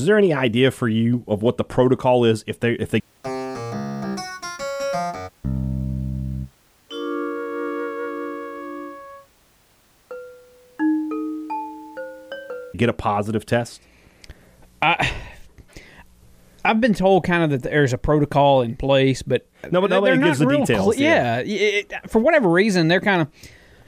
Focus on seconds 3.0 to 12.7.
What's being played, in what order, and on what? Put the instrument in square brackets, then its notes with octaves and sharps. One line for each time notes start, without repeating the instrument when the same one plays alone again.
[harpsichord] C3
A#2
C#2
C2
F#4
F4
C#4
C#4
F3
F#2
[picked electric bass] C2
[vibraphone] D4 F4 D6 [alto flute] A#4 [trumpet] C#5
[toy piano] B4
D#4
A4
A5
C5
C#5
B4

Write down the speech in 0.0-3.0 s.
Is there any idea for you of what the protocol is if they if they